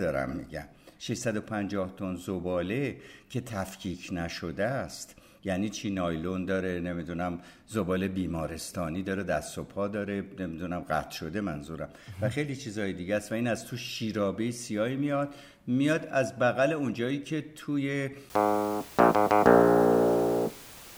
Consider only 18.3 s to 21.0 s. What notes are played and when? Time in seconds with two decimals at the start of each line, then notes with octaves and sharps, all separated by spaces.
18.35 G#2
18.99 A#1 A#2
19.15 G#2
19.31 G#2
19.46 A#1 A#2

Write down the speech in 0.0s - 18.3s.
دارم میگم. 650 تن زباله که تفکیک نشده است. یعنی چی نایلون داره نمی‌دونم زباله بیمارستانی داره دست و پا داره نمی‌دونم قطع شده منظورم. و خیلی چیزهای دیگه است و این از تو شیرابه سیاهی میاد. میاد از بغل اونجایی که توی